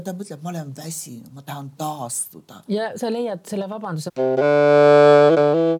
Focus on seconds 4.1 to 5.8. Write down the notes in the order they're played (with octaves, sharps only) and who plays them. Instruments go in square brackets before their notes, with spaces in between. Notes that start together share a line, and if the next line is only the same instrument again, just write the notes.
[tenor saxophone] C3
C3
D3
E3
D3
E3